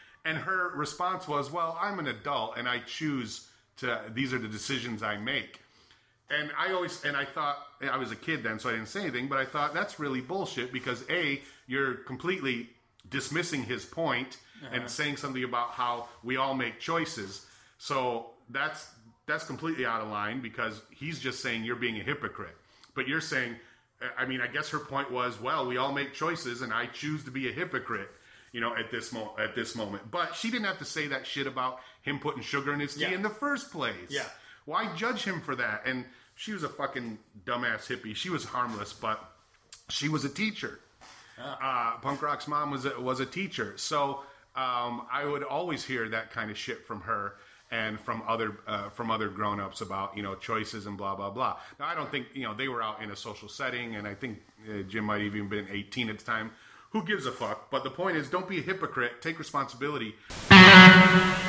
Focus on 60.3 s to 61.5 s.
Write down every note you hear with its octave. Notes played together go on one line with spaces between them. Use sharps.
G3
F#3
G3
F#3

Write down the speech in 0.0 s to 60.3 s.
And her response was, Well, I'm an adult and I choose to, these are the decisions I make. And I always, and I thought, I was a kid then, so I didn't say anything, but I thought that's really bullshit because A, you're completely dismissing his point and saying something about how we all make choices. So that's, that's completely out of line because he's just saying you're being a hypocrite. But you're saying, I mean, I guess her point was, well, we all make choices and I choose to be a hypocrite. You know, at this mo- at this moment, but she didn't have to say that shit about him putting sugar in his tea Yeah. in the first place. Yeah. Why judge him for that? And she was a fucking dumbass hippie. She was harmless, but she was a teacher. Uh, Punk Rock's mom was a, was a teacher, so um, I would always hear that kind of shit from her. and from other uh, from other grown-ups about you know choices and blah blah blah. Now I don't think you know they were out in a social setting, and I think uh, Jim might have even been 18 at the time. Who gives a fuck? But the point is, don't be a hypocrite. Take responsibility